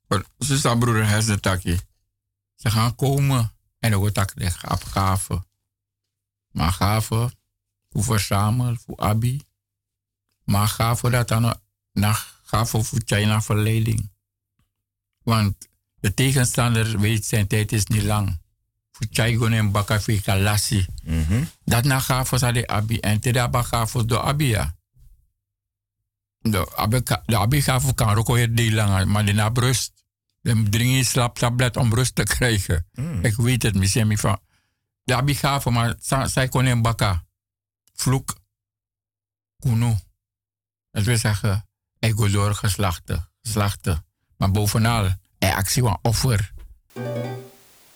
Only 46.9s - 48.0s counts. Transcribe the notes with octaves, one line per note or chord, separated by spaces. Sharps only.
B2 G4
D5
B2 C#5
G4